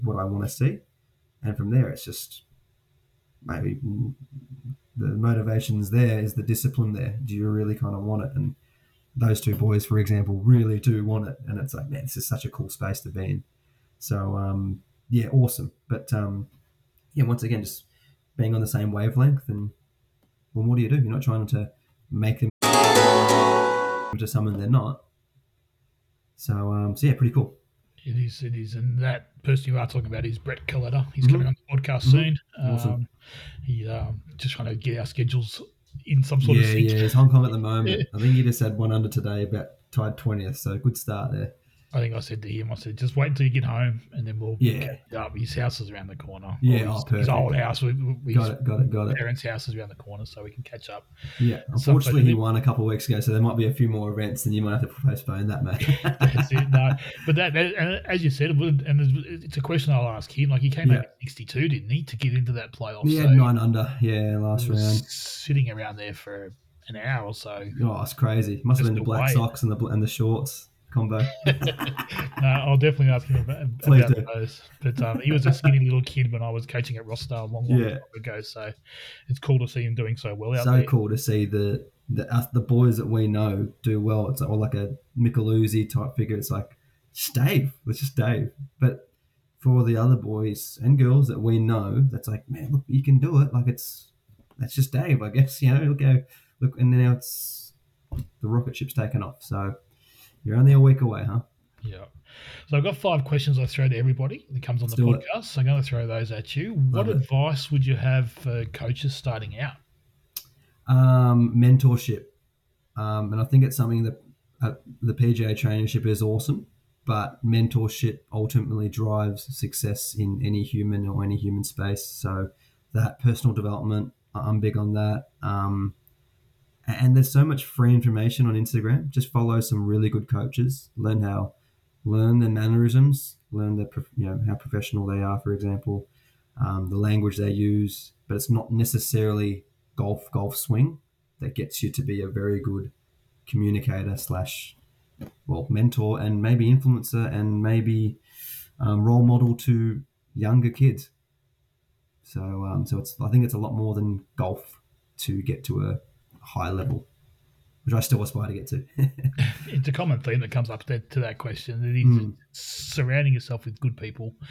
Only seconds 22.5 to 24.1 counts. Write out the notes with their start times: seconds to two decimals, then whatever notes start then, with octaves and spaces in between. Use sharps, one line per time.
22.62 A2 F#3 A3 C#4 G#4
22.73 G#4
22.84 A4
22.95 A2 F#3 A3 C#4 B4
23.28 A2 F#3 A3 C#4